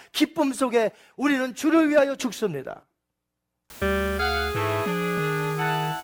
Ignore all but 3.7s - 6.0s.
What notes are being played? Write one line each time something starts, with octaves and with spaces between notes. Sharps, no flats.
D2 G3
G#4 F5 F#5
G#2 E3 A3
F3 D4
D#3
E4 F#5 A5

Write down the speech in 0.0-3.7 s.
기쁨 속에 우리는 주를 위하여 죽습니다.